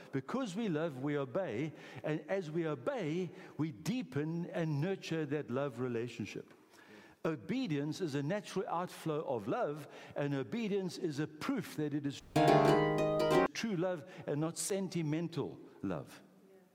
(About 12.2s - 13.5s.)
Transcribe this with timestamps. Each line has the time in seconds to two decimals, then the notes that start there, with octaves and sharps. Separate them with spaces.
12.36 D3 D#3 F5 G#5
12.47 D3 G3 A3 G#4
12.65 D#3 G#3 G#4 B5
12.98 D#5
13.19 A#4 B5
13.31 F#3 C#4 G4 C5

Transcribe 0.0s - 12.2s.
Because we love, we obey, and as we obey, we deepen and nurture that love relationship. Obedience is a natural outflow of love, and obedience is a proof that it is